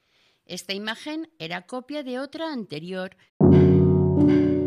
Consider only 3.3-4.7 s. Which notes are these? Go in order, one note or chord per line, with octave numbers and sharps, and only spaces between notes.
F#2 D3 F#3 B3
B2 F#3 D4